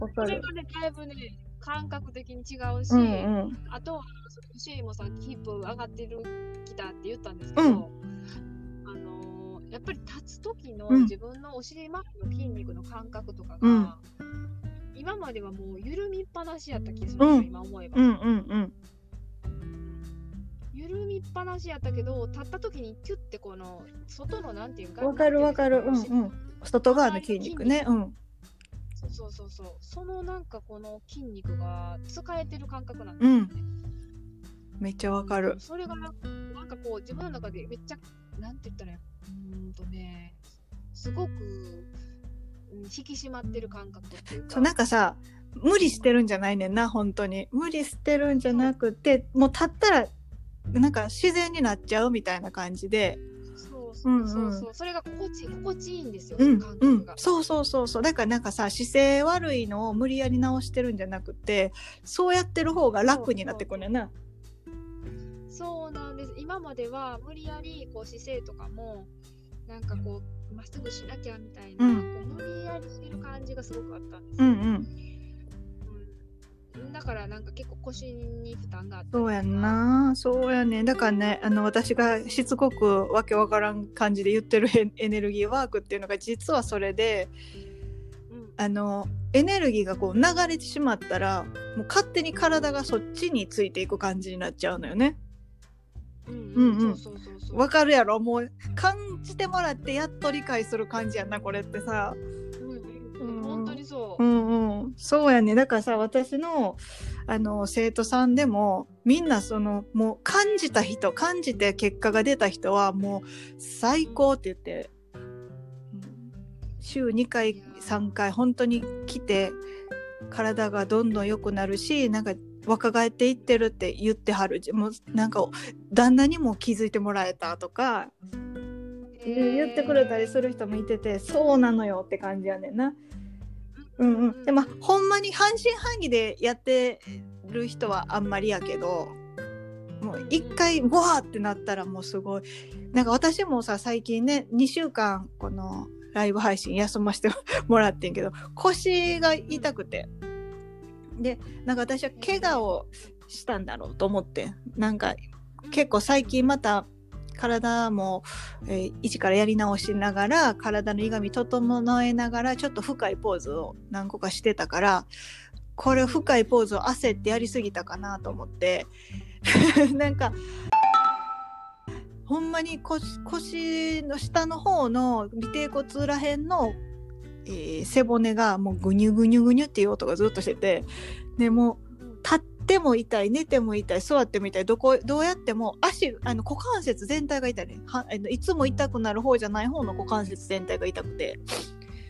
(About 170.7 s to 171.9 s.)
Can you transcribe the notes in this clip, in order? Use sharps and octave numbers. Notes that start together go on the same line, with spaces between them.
A5
G5
E6
E6